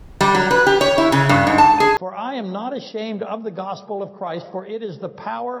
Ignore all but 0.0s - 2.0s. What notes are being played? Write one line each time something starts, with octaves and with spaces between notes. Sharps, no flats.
G3
F#3
B4
G4
C#5
E4
C#3
G2
G#2
A5
G#4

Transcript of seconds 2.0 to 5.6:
For I am not ashamed of the gospel of Christ, for it is the power